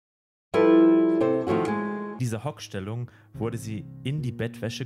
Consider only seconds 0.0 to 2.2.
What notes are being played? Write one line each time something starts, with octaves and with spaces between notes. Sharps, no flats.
F3 G3 E4 A4 B4
C3 A4 C5
D#3 F3 F#3 A3 F#4
G#3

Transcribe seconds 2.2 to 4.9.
dieser Hockstellung wurde sie in die Bettwäsche